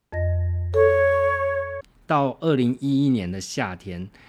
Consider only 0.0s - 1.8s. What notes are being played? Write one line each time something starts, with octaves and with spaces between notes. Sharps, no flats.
F2 D#5 A#6
A4 C#5